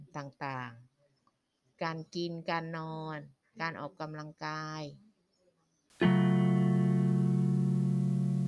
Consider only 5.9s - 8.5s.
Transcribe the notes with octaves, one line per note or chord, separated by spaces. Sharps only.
C#3 F#3 G3 A3 F4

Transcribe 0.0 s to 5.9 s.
ต่างๆ การกิน การนอนการออกกำลังกาย